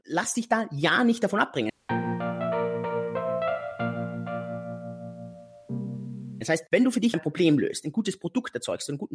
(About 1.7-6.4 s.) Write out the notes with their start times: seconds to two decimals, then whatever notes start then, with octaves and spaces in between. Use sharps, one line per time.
1.89 A#2 F3 A#3 G5 A#5
2.20 D5 F5
2.41 E5
2.52 A#4 D5
2.84 A#4 D5
3.15 C5 E5
3.42 E5
3.48 D5 F5
3.79 A#2 F3 A#3 D5 F5
4.27 D5 F5
5.69 C3 G3 A#3